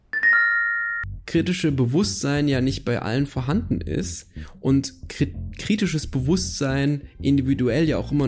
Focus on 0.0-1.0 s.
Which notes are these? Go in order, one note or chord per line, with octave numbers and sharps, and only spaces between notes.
A6
A#6
F6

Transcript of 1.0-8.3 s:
kritische Bewusstsein ja nicht bei allen vorhanden ist und kri kritisches Bewusstsein individuell ja auch immer